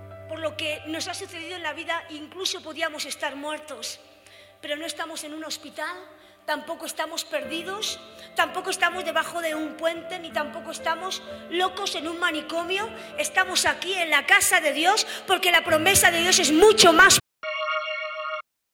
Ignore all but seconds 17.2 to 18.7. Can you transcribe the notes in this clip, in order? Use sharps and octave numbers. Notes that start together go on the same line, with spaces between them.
D#5 C#6 F6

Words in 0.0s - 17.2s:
por lo que nos ha sucedido en la vida, incluso podíamos estar muertos. Pero no estamos en un hospital, tampoco estamos perdidos, tampoco estamos debajo de un puente, ni tampoco estamos locos en un manicomio. Estamos aquí en la casa de Dios porque la promesa de Dios es mucho más